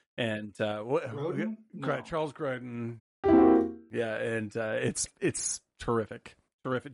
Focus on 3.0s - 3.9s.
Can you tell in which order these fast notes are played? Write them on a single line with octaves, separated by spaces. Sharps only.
G4 E4 C4 F#4 A#3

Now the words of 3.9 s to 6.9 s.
Yeah, and uh, it's it's terrific, terrific.